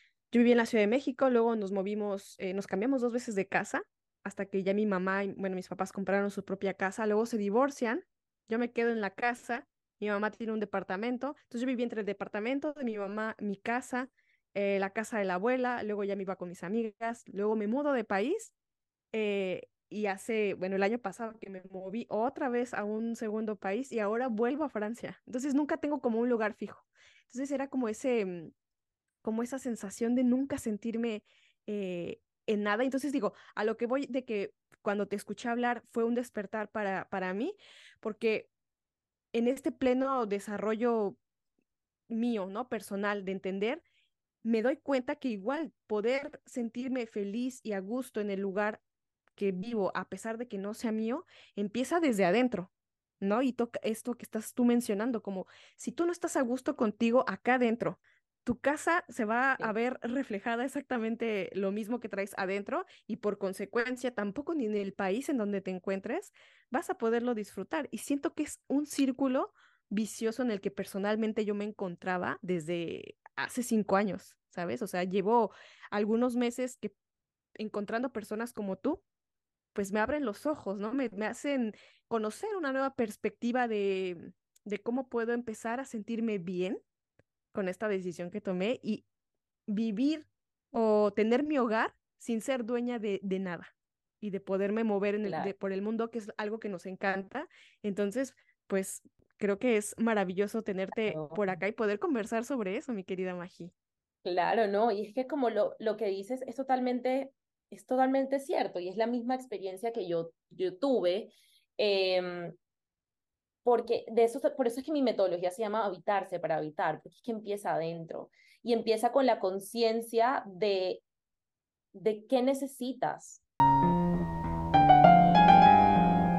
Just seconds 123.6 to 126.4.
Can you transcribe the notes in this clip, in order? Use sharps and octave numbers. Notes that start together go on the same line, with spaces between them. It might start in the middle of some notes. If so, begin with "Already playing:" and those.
Already playing: C#3 A#5
F3
E2
E2
D3 G5
F#5
F3 F5
G2 G#5
G5
G2 G#5
F3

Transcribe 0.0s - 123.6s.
yo viví en la Ciudad de México, luego nos movimos, eh, nos cambiamos dos veces de casa hasta que ya mi mamá y, bueno, mis papás compraron su propia casa, luego se divorcian yo me quedo en la casa, mi mamá tiene un departamento, entonces yo viví entre el departamento de mi mamá, mi casa, eh, la casa de la abuela, luego ya me iba con mis amigas, luego me mudo de país eh, y hace, bueno, el año pasado que me moví otra vez a un segundo país y ahora vuelvo a Francia. Entonces nunca tengo como un lugar fijo. Entonces era como ese, mm, como esa sensación de nunca sentirme eh, en nada. Entonces digo, a lo que voy de que cuando te escuché hablar fue un despertar para, para mí, porque en este pleno desarrollo mío, ¿no? Personal, de entender, me doy cuenta que igual poder sentirme feliz y a gusto en el lugar que vivo, a pesar de que no sea mío, empieza desde adentro. ¿No? Y toca esto que estás tú mencionando, como si tú no estás a gusto contigo acá adentro, tu casa se va a ver reflejada exactamente lo mismo que traes adentro y por consecuencia tampoco ni en el país en donde te encuentres vas a poderlo disfrutar. Y siento que es un círculo vicioso en el que personalmente yo me encontraba desde hace cinco años, ¿sabes? O sea, llevo algunos meses que encontrando personas como tú, pues me abren los ojos, ¿no? Me, me hacen conocer una nueva perspectiva de, de cómo puedo empezar a sentirme bien con esta decisión que tomé y vivir o tener mi hogar sin ser dueña de, de nada y de poderme mover en el, por el mundo, que es algo que nos encanta. Entonces, pues creo que es maravilloso tenerte por acá y poder conversar sobre eso, mi querida Magi. Claro, no, y es que como lo, lo que dices es totalmente, es totalmente cierto y es la misma experiencia que yo, yo tuve. Eh, porque de eso, por eso es que mi metodología se llama habitarse para habitar, porque es que empieza adentro y empieza con la conciencia de, de qué necesitas,